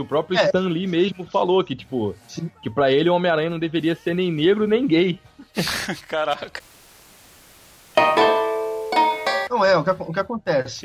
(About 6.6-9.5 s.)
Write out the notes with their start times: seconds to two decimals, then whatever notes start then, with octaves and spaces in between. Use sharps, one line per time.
7.97 D#3 D#5
8.17 E4 A4 C5 D5 F#5
8.92 D#4 F#5
9.26 G4 C#5